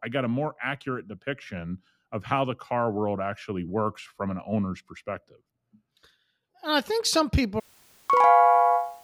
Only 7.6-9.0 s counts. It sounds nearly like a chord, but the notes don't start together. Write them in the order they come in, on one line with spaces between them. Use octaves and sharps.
C#6 B4 B5 G#5 F5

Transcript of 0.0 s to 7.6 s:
I got a more accurate depiction of how the car world actually works from an owner's perspective. And I think some people